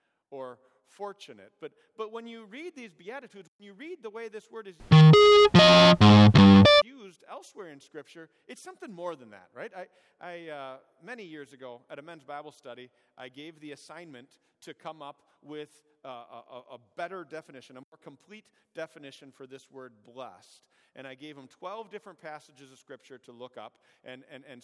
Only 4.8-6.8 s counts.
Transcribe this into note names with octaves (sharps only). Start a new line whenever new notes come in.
D#3
G#4
F3 D#5
G#2
D2 G2
D5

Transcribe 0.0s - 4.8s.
or fortunate. But, but when you read these Beatitudes, when you read the way this word is